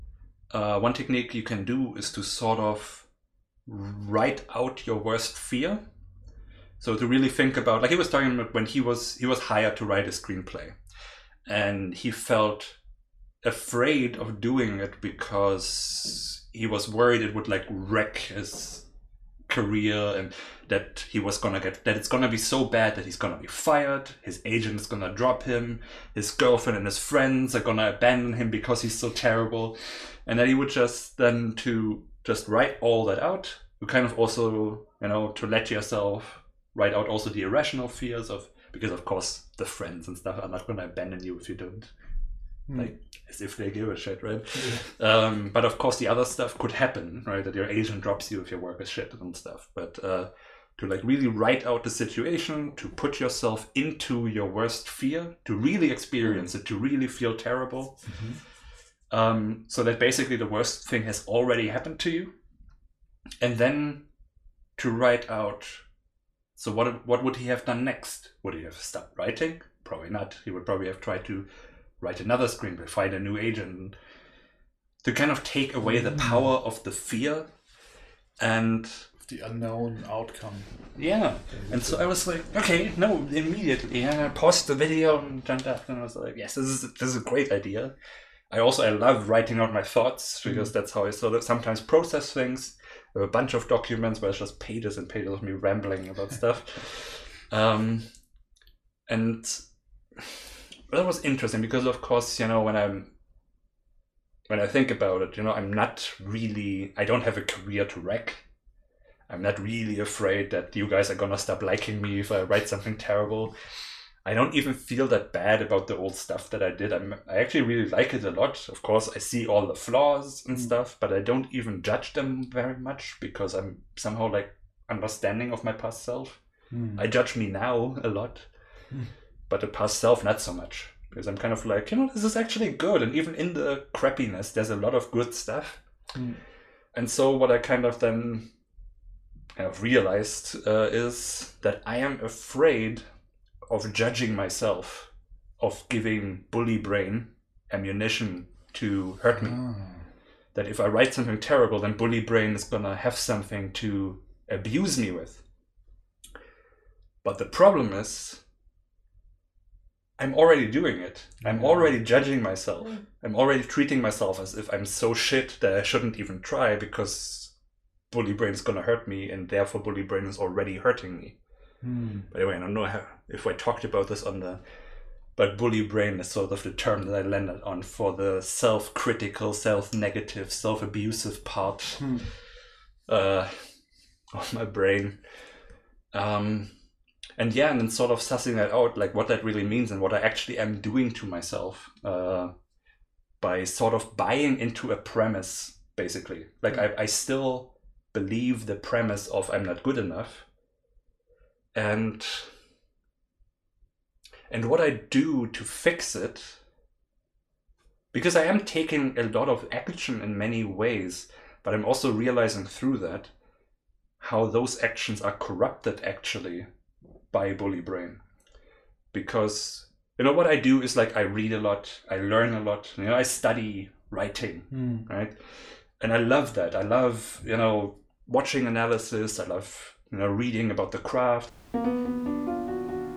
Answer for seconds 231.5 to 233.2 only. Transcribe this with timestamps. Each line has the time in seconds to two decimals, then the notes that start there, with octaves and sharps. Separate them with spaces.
231.74 A#3
231.84 B3
232.05 B3
232.26 D4
232.47 F4
232.68 F#4
232.89 F#4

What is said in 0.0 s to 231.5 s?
uh, one technique you can do is to sort of write out your worst fear. So to really think about, like he was talking about when he was he was hired to write a screenplay, and he felt afraid of doing it because he was worried it would like wreck his career and that he was gonna get that it's gonna be so bad that he's gonna be fired his agent is gonna drop him his girlfriend and his friends are gonna abandon him because he's so terrible. And then he would just then to just write all that out. You kind of also you know to let yourself write out also the irrational fears of because of course the friends and stuff are not gonna abandon you if you don't like as if they give a shit, right? Um, but of course, the other stuff could happen, right? That your agent drops you if your work is shit and stuff. But uh, to like really write out the situation, to put yourself into your worst fear, to really experience it, to really feel terrible, um, so that basically the worst thing has already happened to you, and then to write out. So what what would he have done next? Would he have stopped writing? Probably not. He would probably have tried to write another screenplay, find a new agent, to kind of take away the power of the fear. And The unknown outcome. yeah, and so I was like, okay, no, immediately. And I paused the video and done that, and I was like, yes, this is this is a great idea. I also I love writing out my thoughts because that's how I sort of sometimes process things. There a bunch of documents where it's just pages and pages of me rambling about stuff. Um, and that was interesting because, of course, you know, when I'm when I think about it, you know, I'm not really I don't have a career to wreck. I'm not really afraid that you guys are gonna stop liking me if I write something terrible. I don't even feel that bad about the old stuff that I did. I'm, I actually really like it a lot. Of course, I see all the flaws and Mm. stuff, but I don't even judge them very much because I'm somehow like understanding of my past self. Mm. I judge me now a lot, Hmm. But the past self not so much because I'm kind of like you know this is actually good, and even in the crappiness, there's a lot of good stuff. Mm. And so what I kind of then kind of realized uh, is that I am afraid of judging myself, of giving bully brain ammunition to hurt me. Ah. That if I write something terrible, then bully brain is gonna have something to abuse me with. But the problem is, I'm already doing it. I'm Yeah. already judging myself. Mm. I'm already treating myself as if I'm so shit that I shouldn't even try because bully brain is gonna hurt me, and therefore bully brain is already hurting me. Mm. By the way, I don't know how, if I talked about this on the, but bully brain is sort of the term that I landed on for the self-critical, self-negative, self-abusive part Hmm. uh, of my brain. Um, and yeah, and then sort of sussing that out, like what that really means and what I actually am doing to myself uh, by sort of buying into a premise, basically. Like I, I still believe the premise of I'm not good enough, and and what I do to fix it. Because I am taking a lot of action in many ways, but I'm also realizing through that how those actions are corrupted actually by bully brain. Because you know what i do is like i read a lot i learn a lot you know i study writing Mm. right? And i love that. I love you know watching analysis. I love you know reading about the craft.